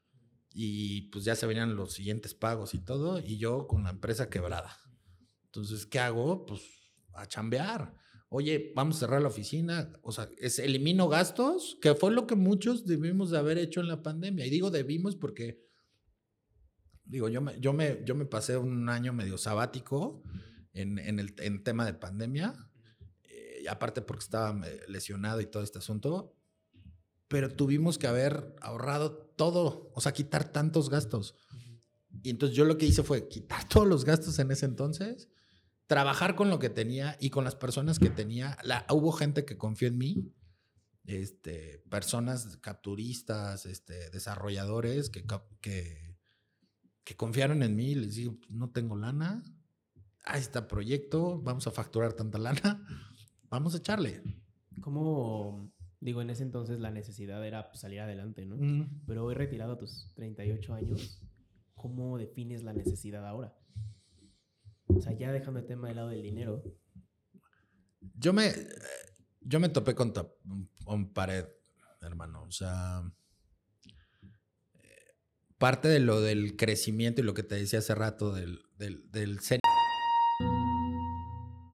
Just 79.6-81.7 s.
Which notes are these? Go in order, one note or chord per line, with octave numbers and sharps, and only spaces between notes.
A#5
F2 A#2 B3